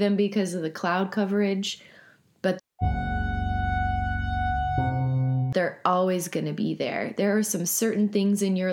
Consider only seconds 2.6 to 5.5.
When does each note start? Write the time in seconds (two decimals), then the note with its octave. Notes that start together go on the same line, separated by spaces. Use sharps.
2.81 F#1 C#2 F#5
4.78 C3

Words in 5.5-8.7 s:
they're always going to be there. There are some certain things in your